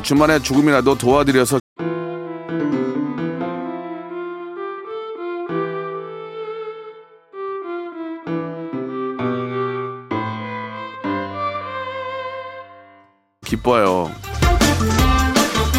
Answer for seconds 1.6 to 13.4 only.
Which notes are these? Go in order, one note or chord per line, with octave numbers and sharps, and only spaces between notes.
E3 F4
E4
E3
D3
C3 B3
D3
B3
E3
C4
F3
E4
F4
G4
A4
F4
E3 G4
A4
G4
F4
E4
E3 D4
E4
C3
G4
B2 G4
G4
A2 C5
B4
C5
G2 C5
D5
C5